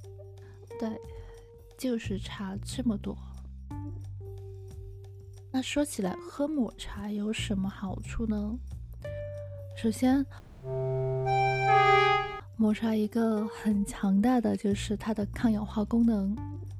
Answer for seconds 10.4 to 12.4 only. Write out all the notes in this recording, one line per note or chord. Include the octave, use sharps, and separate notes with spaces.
C3
G5
G4 G#4